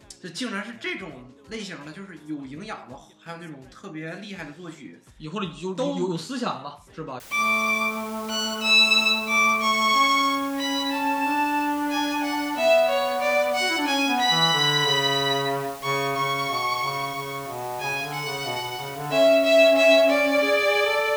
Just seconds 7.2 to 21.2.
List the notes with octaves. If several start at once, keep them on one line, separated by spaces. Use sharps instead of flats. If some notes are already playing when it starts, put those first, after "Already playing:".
A3 D6
F#6
E6
D6
C#6
C#4
B5
A5
D4
G#5
F#5
B3 E5
C#5
D5
F#5
F#4
E4
D4
C#4 G#5
B3
B5
E3
D3
C#3
C#3 C#6
C#3 C#6
B2
C#3
C#3
B2
C#3 G#5
D3
F#5
C#3
B2
B2
C#3
D3
C#4 E5
E5
E5
D5
G#4
G#4
A4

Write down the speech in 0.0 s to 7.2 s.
这竟然是这种类型的，就是有营养的，还有那种特别厉害的作曲，也或者有都有有思想的是吧？